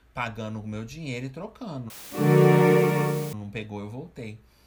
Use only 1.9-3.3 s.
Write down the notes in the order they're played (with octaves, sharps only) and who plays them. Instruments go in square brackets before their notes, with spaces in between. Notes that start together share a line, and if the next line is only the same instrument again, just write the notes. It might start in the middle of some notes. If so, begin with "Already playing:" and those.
[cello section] D3 F3 G#3 F#4 A#4 D5